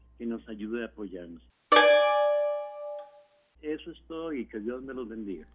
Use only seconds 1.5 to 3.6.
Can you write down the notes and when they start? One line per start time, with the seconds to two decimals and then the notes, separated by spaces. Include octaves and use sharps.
1.72 D5 G#5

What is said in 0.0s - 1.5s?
que nos ayude a apoyarnos.